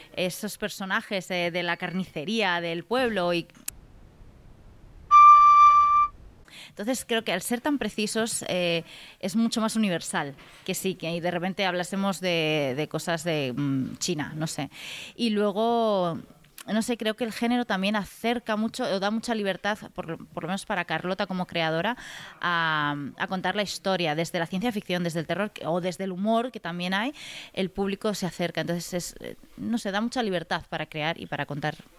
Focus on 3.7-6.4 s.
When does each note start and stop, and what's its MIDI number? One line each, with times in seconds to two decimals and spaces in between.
5.11 6.04 86